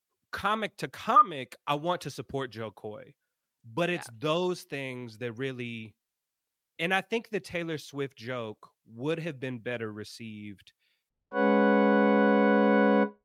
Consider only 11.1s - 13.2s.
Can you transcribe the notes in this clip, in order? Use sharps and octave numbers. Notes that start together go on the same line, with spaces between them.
G#3 C#4 B4 C#5 F#5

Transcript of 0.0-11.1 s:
comic to comic, I want to support Jo Koy but Yeah. it's those things that really. And I think the Taylor Swift joke would have been better received